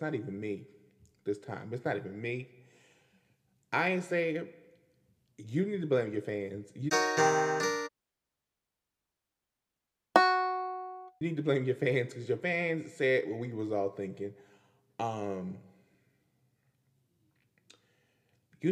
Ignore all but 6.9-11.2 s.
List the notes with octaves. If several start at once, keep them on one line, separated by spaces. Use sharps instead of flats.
D#4 F#4 A#4 C#5
C3 D#3 C4
D4 A#4
F#4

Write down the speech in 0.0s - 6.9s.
not even me this time. It's not even me. I ain't saying you need to blame your fans. You